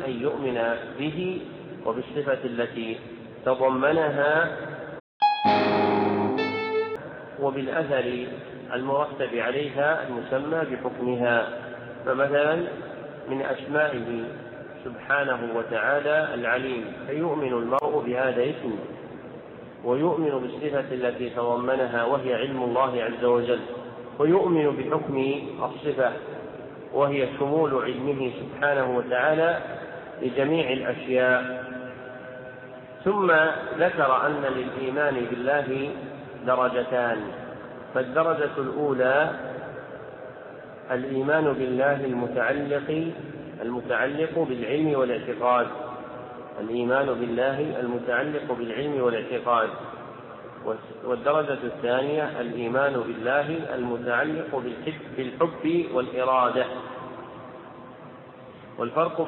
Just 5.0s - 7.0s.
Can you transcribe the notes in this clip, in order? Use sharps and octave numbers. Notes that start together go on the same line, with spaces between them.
G#5
G#2 C4 E4 G4 G#4 D#5
A4